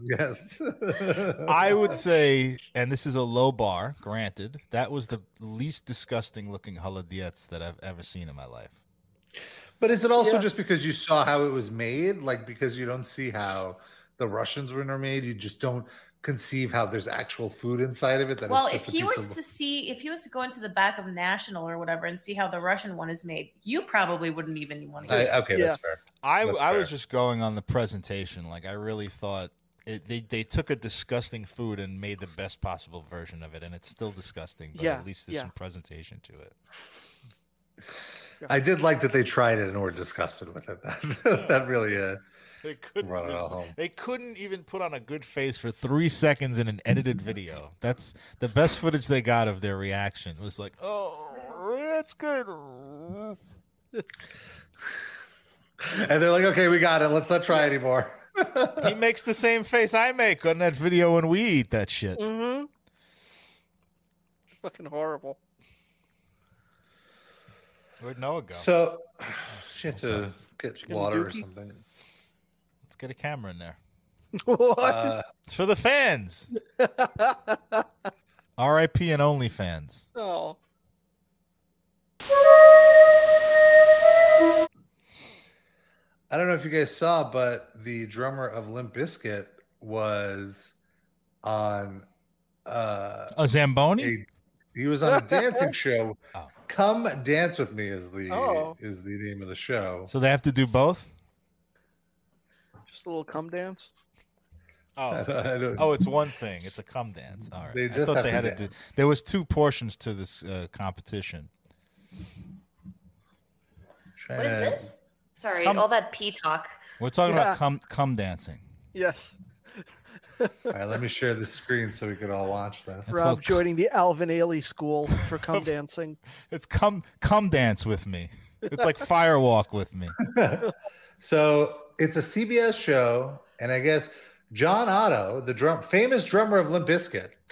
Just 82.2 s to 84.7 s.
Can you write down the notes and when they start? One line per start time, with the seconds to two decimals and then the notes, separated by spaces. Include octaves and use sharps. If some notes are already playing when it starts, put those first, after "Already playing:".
82.30 C#5
82.43 D#5
83.48 D#5
84.00 E5
84.13 E5
84.27 D#5
84.39 E4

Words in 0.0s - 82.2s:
Yes. I would say, and this is a low bar, granted, that was the least disgusting looking Dietz that I've ever seen in my life. But is it also Yeah. just because you saw how it was made? Like because you don't see how the Russians were made, you just don't conceive how there's actual food inside of it. That Well, it's if he was of- to see, if he was to go into the back of National or whatever and see how the Russian one is made, you probably wouldn't even want to. I, okay, Yeah. that's fair. I, That's I was just going on the presentation. Like I really thought it, they they took a disgusting food and made the best possible version of it, and it's still disgusting. But Yeah, at least there's yeah. some presentation to it. I did like that they tried it and were disgusted with it. That, that really, uh, They couldn't. Brought it. They couldn't even put on a good face for three seconds in an edited video. That's the best footage they got of their reaction. It was like, oh, that's good. and they're like, okay, we got it. Let's not try anymore. he makes the same face I make on that video when we eat that shit. Mm-hmm. Fucking horrible. Where'd Noah go? So, she had to get water or something. Let's get a camera in there. what? Uh, It's for the fans. R.I.P. and OnlyFans. oh.